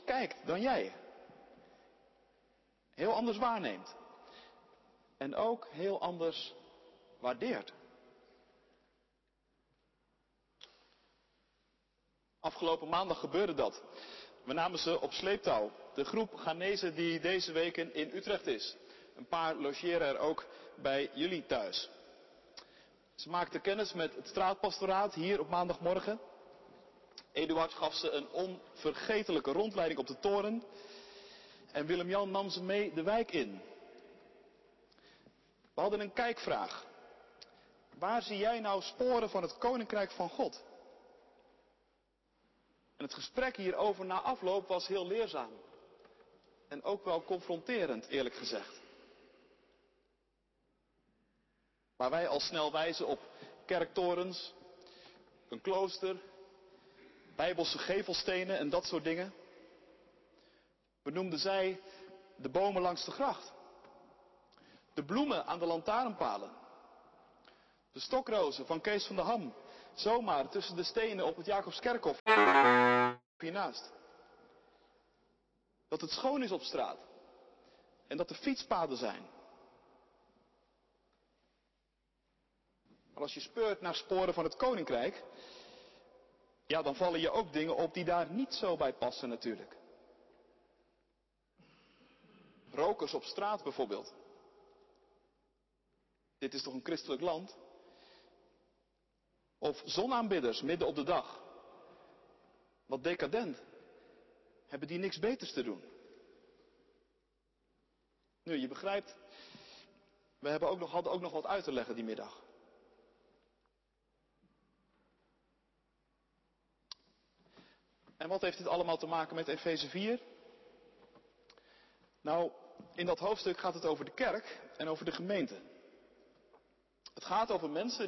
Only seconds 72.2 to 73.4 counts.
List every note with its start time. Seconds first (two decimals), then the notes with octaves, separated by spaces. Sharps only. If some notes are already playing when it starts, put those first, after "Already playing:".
72.28 A3
72.36 G#2
72.45 F#2
72.54 C#3
72.62 B2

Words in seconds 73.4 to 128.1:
hiernaast. Dat het schoon is op straat. En dat er fietspaden zijn. Maar als je speurt naar sporen van het koninkrijk, ja, dan vallen je ook dingen op die daar niet zo bij passen natuurlijk. Rokers op straat bijvoorbeeld. Dit is toch een christelijk land? Of zonaanbidders midden op de dag. Wat decadent. Hebben die niks beters te doen? Nu, je begrijpt, we hebben ook nog, hadden ook nog wat uit te leggen die middag. En wat heeft dit allemaal te maken met Efeze 4? Nou, in dat hoofdstuk gaat het over de kerk en over de gemeente. Het gaat over mensen